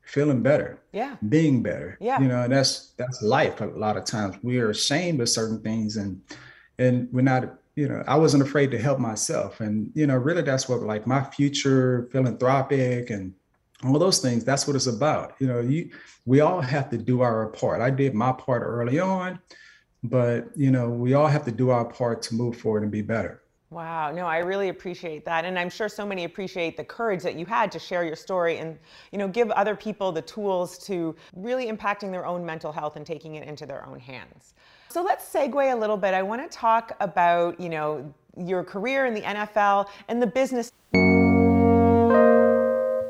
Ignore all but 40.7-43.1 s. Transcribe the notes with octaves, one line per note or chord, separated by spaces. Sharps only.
F#2 A#3 C#7
C5 D#5